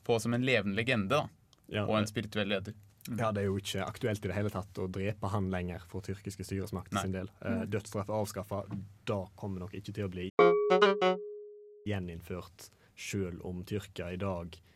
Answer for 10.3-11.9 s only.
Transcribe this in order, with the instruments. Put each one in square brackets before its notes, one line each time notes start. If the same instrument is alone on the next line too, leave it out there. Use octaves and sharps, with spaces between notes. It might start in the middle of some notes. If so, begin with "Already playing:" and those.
[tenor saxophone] F3 [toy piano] G#4
[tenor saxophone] F#3
G#3
G3
F#3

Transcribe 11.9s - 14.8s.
gjeninnført, selv om Tyrkia i dag